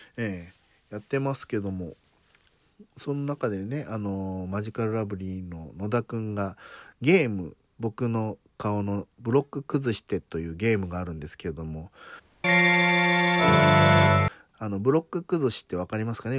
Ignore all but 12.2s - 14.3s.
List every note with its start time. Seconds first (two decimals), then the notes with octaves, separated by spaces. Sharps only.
12.44 F3 C#5 A5 A#6 C7 D7
13.40 G2 D3 B4 E5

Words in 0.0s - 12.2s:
ええー、やってますけども、その中でね、あのマジカルラブリーの野田くんがゲーム、僕の顔のブロック崩してというゲームがあるんですけども、